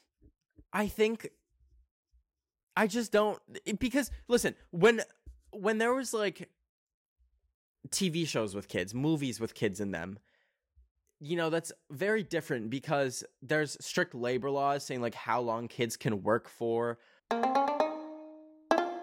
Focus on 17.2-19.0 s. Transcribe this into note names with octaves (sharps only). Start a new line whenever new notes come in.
A#3
C4
C#4
D4
D#4
E4
F4